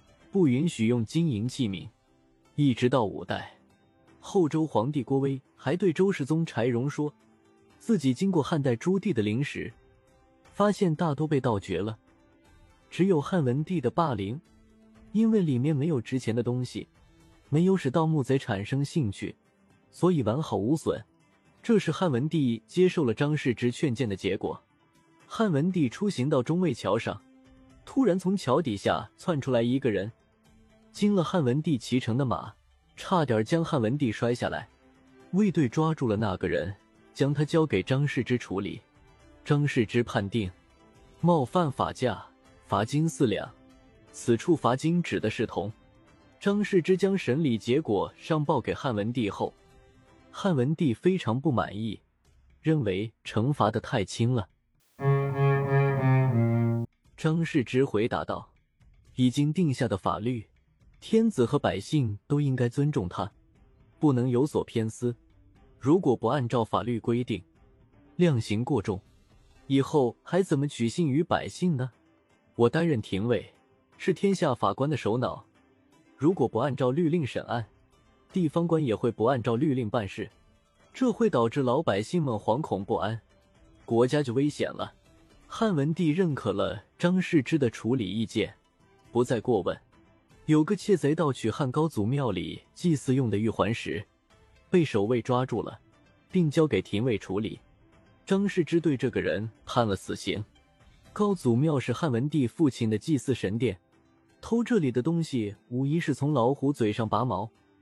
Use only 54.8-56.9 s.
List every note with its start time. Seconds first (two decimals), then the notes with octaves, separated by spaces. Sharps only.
54.99 C#3
55.33 C#3
55.65 C#3
55.98 C3
56.31 A#2